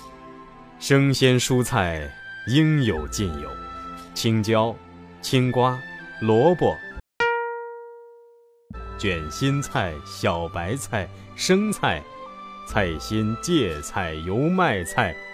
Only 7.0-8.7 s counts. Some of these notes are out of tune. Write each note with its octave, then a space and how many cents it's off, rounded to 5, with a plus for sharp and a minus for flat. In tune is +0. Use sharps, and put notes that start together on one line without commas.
A#4 +20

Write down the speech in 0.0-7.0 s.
生鲜蔬菜应有尽有，青椒、青瓜、萝卜、